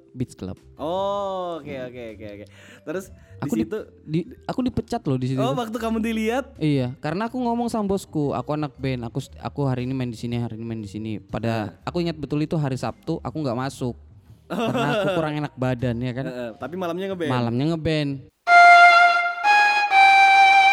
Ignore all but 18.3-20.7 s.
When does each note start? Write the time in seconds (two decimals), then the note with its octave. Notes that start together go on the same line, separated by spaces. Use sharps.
18.49 F5
19.45 G#5
19.93 G5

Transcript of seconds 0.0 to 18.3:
Beats Club. Oh oke oke oke oke. Terus Aku di, situ. di- aku dipecat loh di situ. Oh waktu kamu dilihat. Iya, karena aku ngomong sama bosku, aku anak band, aku aku hari ini main di sini, hari ini main di sini. Pada aku ingat betul itu hari Sabtu, aku nggak masuk karena aku kurang enak badan ya kan. eh, eh, tapi malamnya ngeband. Malamnya ngeband,